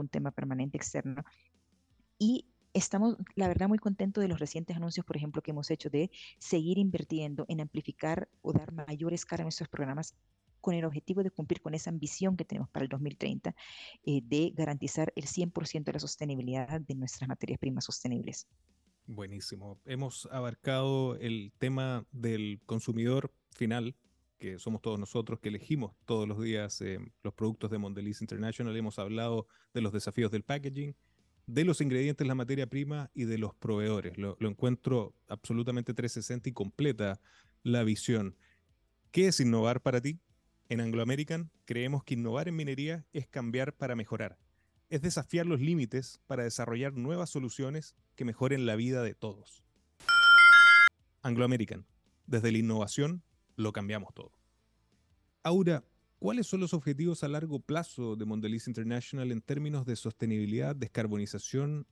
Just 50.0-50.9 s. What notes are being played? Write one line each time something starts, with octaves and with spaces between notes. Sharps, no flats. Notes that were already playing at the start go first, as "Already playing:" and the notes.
F6
F6
C7
G#6
C7